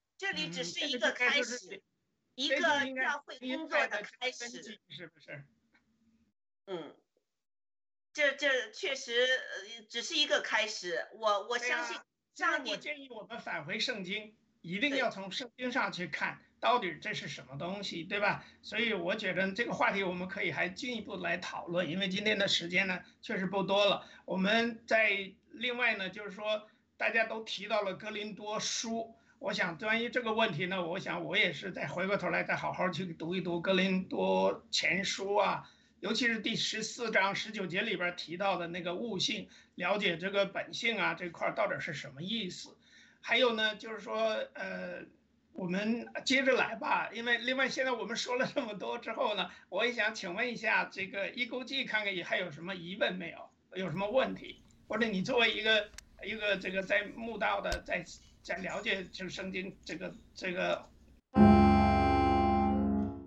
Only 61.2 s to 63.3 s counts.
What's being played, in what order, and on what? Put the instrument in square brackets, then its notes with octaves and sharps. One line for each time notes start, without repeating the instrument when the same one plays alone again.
[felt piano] C#2 F#2 [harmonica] C4